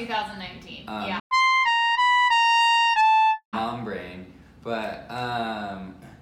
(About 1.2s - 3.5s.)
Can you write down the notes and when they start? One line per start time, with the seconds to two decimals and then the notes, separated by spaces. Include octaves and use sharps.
1.32 C6
1.65 A#5
1.98 B5
2.31 A#5
2.96 A5